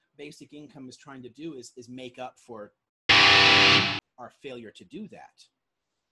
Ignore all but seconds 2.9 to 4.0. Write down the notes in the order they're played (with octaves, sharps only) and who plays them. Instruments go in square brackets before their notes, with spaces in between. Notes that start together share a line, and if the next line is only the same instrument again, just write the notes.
[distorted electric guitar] G2 E3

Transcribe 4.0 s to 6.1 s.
our failure to do that.